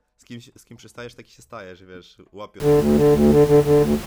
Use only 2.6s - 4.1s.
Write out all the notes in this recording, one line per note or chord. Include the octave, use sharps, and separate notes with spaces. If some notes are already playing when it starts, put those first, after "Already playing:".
D3
D2
D3
D2
D3
D3
D3
D2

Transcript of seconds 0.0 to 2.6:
z kim, z kim przystajesz, taki się stajesz, wiesz, łapie